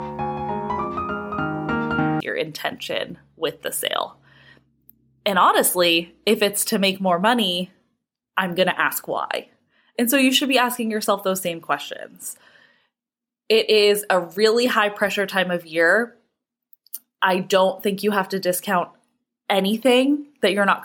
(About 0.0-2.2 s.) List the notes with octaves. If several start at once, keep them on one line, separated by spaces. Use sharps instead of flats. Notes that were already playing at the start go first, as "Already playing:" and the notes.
Already playing: D2 A#5
D2 G#5
G#5
G#3 A#5
B5
F2 D6
D#6
G#3 F6
D#6
D#3 F6
A#3 F6
F6
D#3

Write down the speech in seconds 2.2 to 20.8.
your intention with the sale? And honestly, if it's to make more money, I'm going to ask why. And so you should be asking yourself those same questions. It is a really high pressure time of year. I don't think you have to discount anything that you're not